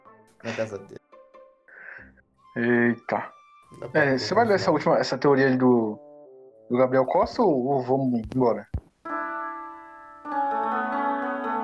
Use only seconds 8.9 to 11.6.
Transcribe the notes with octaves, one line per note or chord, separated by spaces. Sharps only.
D4 E4
D4
C#4
A3
A3
B3
C#4
B3
A3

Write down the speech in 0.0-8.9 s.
na casa dele. Eita. É, você vai ler né? essa última, essa teoria do, do Gabriel Costa ou, ou vamos embora?